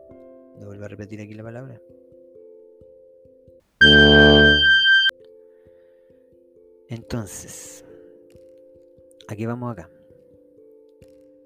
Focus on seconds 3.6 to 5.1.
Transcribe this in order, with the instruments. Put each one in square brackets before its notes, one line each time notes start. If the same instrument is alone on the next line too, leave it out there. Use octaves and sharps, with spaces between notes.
[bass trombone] D2 [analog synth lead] G6